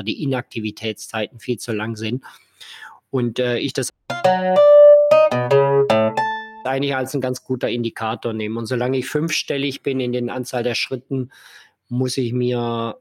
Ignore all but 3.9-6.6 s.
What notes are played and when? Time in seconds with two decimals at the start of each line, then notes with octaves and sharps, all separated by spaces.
4.10 F4
4.24 F#3
4.56 D5
5.11 D#4
5.31 B2
5.51 C#3
5.90 A2
6.17 A5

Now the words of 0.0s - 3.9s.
die Inaktivitätszeiten viel zu lang sind. Und äh, ich das